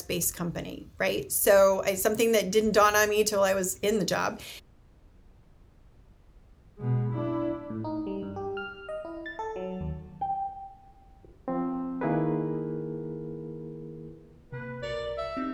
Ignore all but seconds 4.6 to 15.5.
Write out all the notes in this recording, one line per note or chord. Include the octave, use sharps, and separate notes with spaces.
B2 G#3
D4 E4
A2
D#4
G3
G2
G4
F6
D#5
E4
A6
A4
F#3
D#2
G5
F3 C4
D#3 A#3 E4 G#4 A#4 B4
C3 A#3 B4
B1 A#4 D5 C#7
E5
C4 D#4 G4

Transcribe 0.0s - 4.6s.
based company, right? So I, something that didn't dawn on me till I was in the job,